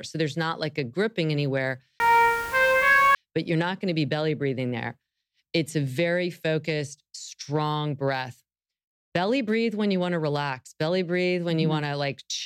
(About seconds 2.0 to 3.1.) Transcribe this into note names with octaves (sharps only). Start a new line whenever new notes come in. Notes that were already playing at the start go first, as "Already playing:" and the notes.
Already playing: A#4
C5
C#5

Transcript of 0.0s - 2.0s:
So there's not like a gripping anywhere,